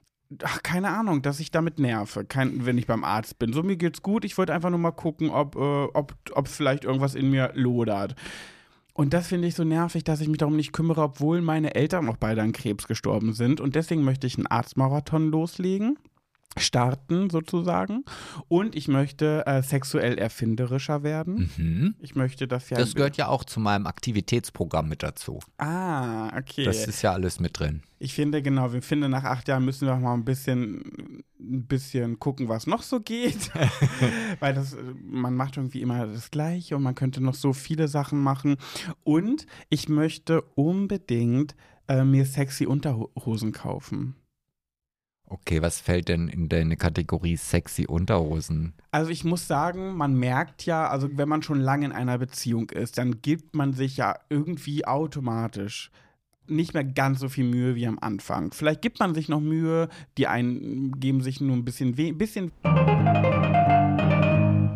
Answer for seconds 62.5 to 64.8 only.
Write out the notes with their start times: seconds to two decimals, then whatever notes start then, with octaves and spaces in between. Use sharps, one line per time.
62.65 F2 D#3 D5
62.76 C5
62.88 G#4
62.98 G#2 D#3
63.06 F5
63.15 D#5
63.24 C5
63.31 G2 D5
63.35 D#3
63.43 D#5
63.54 F5
63.65 G2 D3 F5
63.99 G2 D#3 D#5
64.10 D5
64.22 D#5
64.31 G#2 D#3